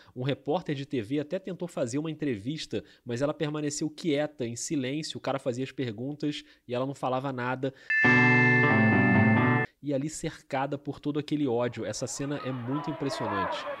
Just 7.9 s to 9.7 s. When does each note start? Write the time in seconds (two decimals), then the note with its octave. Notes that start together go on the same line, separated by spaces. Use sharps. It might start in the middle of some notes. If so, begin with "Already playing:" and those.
Already playing: A6 C7 E7
8.05 B2 D3
8.63 D3
8.70 A2 C3
8.92 G2 B2
9.14 A2 C3
9.36 B2 D3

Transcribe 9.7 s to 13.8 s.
E ali cercada por todo aquele ódio. Essa cena é muito impressionante.